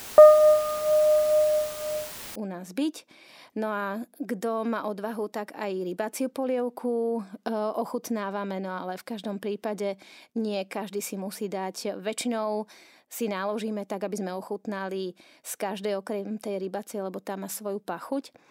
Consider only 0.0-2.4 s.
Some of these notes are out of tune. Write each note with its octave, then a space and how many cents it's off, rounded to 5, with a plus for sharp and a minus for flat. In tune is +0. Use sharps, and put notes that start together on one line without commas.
D#5 -35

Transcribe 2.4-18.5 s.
u nás byť. No a kto má odvahu, tak aj rybaciu polievku e, ochutnávame, no ale v každom prípade nie každý si musí dať. Väčšinou si náložíme tak, aby sme ochutnali z každej okrem tej rybacie, lebo tam má svoju pachuť